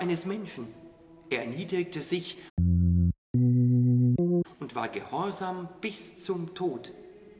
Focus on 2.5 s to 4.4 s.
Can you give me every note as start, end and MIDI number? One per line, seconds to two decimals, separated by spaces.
2.58 3.10 41
3.34 4.16 47
4.18 4.42 53